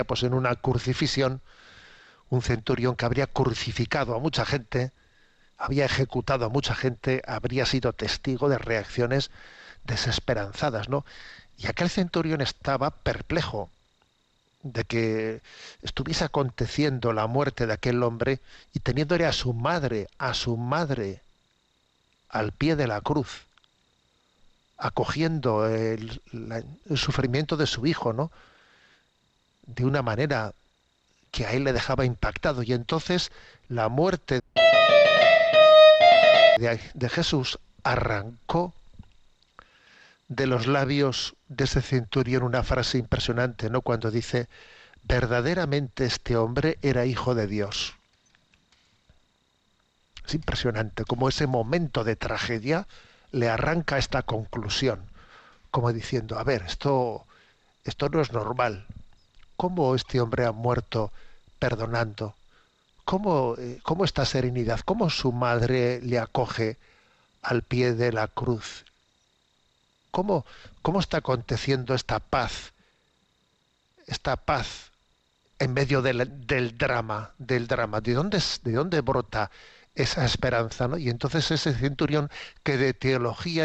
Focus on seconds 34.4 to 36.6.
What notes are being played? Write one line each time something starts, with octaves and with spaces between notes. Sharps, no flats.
E5
D#5
D5
D#5
D#5
E5
D#5
F5
E5
D#5
E5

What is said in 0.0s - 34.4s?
pues en una crucifixión un centurión que habría crucificado a mucha gente, había ejecutado a mucha gente, habría sido testigo de reacciones desesperanzadas, ¿no? Y aquel centurión estaba perplejo de que estuviese aconteciendo la muerte de aquel hombre y teniéndole a su madre, a su madre al pie de la cruz, acogiendo el, sufrimiento de su hijo, ¿no? De una manera que a él le dejaba impactado. Y entonces la muerte